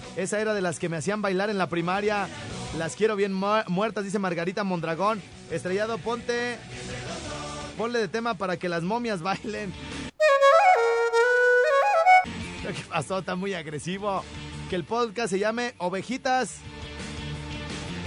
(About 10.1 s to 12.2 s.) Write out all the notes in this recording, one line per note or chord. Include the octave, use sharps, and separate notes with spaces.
D#5
C#5
C#5
E5
G#5
F#5
A#4
A#4
B4
D#5
C#5
G#5
E5
F#5